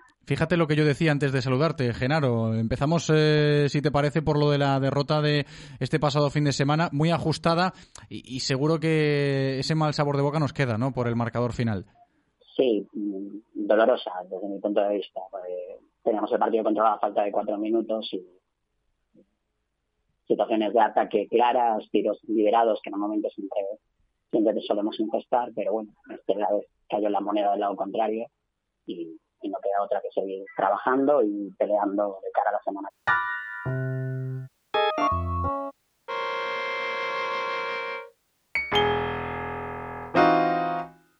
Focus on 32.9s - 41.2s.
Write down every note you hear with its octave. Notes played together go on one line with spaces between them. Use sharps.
B5 D6 F6 F#6 A6 A#6
C3
G#4 A4 D#5 G#5
D4 E5 F5 C#6
F2
C#4
A#4 C5 C#5
C#7
E1 G#4 G7
E3 C4 D#4 F4 F#4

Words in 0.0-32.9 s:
Fíjate lo que yo decía antes de saludarte, Genaro. Empezamos, eh, si te parece, por lo de la derrota de este pasado fin de semana, muy ajustada y, seguro que ese mal sabor de boca nos queda, ¿no? Por el marcador final. Sí, dolorosa desde mi punto de vista. Eh, teníamos el partido controlado a falta de cuatro minutos y situaciones de ataque claras, tiros liberados que normalmente siempre, siempre solemos infestar, pero bueno, esta vez cayó la moneda del lado contrario y y no queda otra que seguir trabajando y peleando de cara a la semana